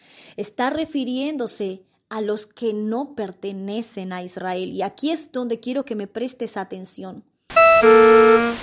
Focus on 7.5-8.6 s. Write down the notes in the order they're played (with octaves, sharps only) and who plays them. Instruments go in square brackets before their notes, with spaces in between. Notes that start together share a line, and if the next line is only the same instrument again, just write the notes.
[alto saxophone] E5
[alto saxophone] A#3 [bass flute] A4